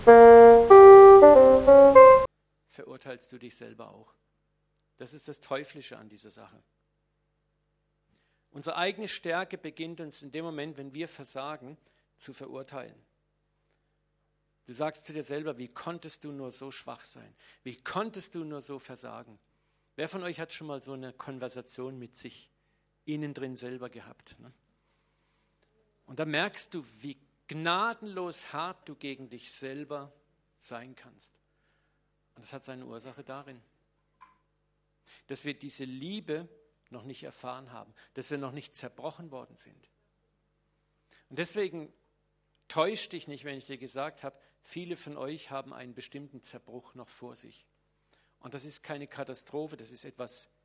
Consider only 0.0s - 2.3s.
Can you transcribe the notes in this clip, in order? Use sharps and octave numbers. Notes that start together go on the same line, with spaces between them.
A#3
G4
D4
C4
C#4
C5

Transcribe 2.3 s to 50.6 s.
verurteilst du dich selber auch. Das ist das Teuflische an dieser Sache. Unsere eigene Stärke beginnt uns in dem Moment, wenn wir versagen, zu verurteilen. Du sagst zu dir selber, wie konntest du nur so schwach sein? Wie konntest du nur so versagen? Wer von euch hat schon mal so eine Konversation mit sich innen drin selber gehabt? Ne? Und da merkst du, wie gnadenlos hart du gegen dich selber sein kannst. Und das hat seine Ursache darin, dass wir diese Liebe noch nicht erfahren haben, dass wir noch nicht zerbrochen worden sind. Und deswegen täusch dich nicht, wenn ich dir gesagt habe, viele von euch haben einen bestimmten Zerbruch noch vor sich. Und das ist keine Katastrophe, das ist etwas